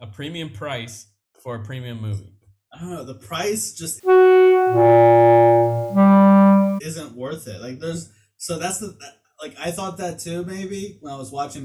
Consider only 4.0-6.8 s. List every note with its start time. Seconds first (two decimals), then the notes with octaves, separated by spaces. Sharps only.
4.06 F#4
4.69 A#2
5.92 G3